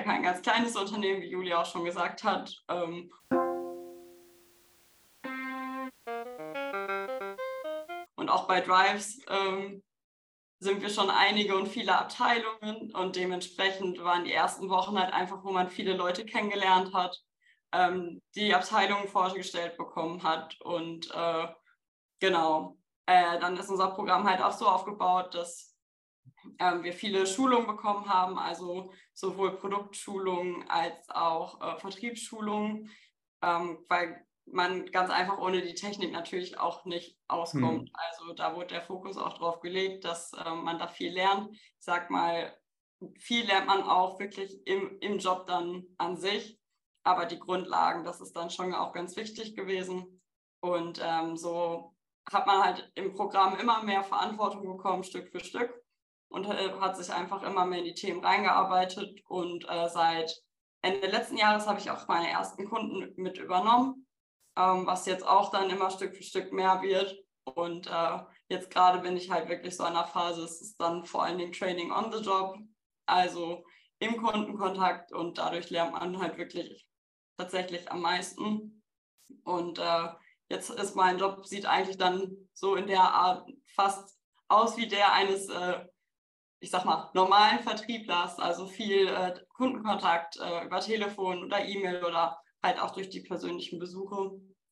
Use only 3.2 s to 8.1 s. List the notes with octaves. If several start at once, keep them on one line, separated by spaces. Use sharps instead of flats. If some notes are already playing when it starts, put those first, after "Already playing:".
C4 F4
C4
A#3
B3
D#3
C#4
G3
G3
C4
G3
C5
D#4
F4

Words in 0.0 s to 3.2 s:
kein ganz kleines Unternehmen, wie Julia auch schon gesagt hat. Ähm,